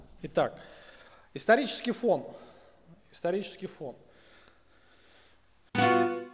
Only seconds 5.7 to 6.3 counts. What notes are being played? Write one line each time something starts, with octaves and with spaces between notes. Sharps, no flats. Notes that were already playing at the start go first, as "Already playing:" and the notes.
B3 F4 F#4